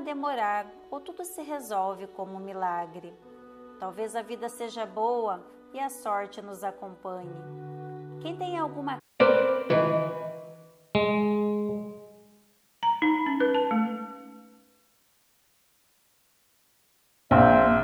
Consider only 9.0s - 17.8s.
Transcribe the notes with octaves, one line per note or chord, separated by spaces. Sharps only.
C4 A#4 B4 D5
D#3 E3
G#3
A#5
D#4
C#4
B4
A5
A3
A#1 A#3 C4 E5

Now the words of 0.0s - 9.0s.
demorar ou tudo se resolve como um milagre. Talvez a vida seja boa e a sorte nos acompanhe. Quem tem alguma